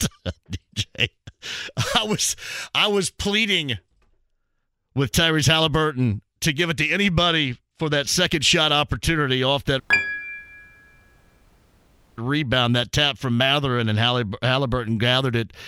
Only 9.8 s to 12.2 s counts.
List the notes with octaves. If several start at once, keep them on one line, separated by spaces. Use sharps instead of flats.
G#6 D7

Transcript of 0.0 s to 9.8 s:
DJ. I was I was pleading with Tyrese Haliburton to give it to anybody for that second shot opportunity off that